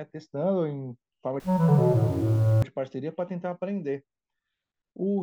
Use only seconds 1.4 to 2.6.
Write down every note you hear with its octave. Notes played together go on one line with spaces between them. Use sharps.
F#3
E3
D3
B2
A2
F#2
A2